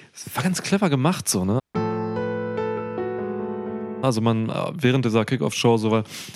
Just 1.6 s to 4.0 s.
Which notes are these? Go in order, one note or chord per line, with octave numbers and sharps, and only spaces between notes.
A2 F3 A4
B4
A4
A4
F#4
G#3
A3
A3